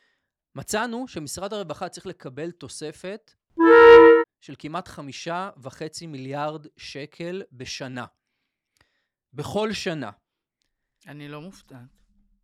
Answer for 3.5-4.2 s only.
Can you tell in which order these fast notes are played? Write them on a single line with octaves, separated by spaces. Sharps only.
E4 A4 A#4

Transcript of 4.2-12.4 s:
של כמעט חמישה וחצי מיליארד שקל בשנה. בכל שנה. אני לא מופתעת.